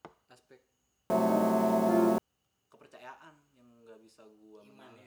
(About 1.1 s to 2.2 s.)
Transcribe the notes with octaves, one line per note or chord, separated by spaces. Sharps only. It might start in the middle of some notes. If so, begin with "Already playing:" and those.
Already playing: C2 C3 F#3 A3
D#4
F4